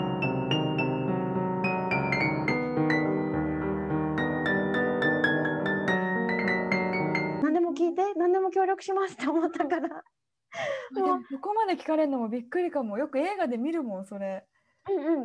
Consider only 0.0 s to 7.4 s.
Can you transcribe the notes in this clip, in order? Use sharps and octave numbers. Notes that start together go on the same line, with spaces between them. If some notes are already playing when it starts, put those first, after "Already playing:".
Already playing: C#2 C3 D#3 F#3 F7
C3 E7
D#3 F7
C3 E7
F#3
F#3
F#3 D#7
C#2 D7
C7
D#3 C#7
B3 C7
D#3
B6
G3
D#2
G3
D#3
B3 A#6
G3 A6
B3 A6
D#3 A6
G#6
D#3
G#6
G3
A6
F#3 A#6
A#3
B6
C7
F#3 B6
F#3 C7
C#7
D#3
C7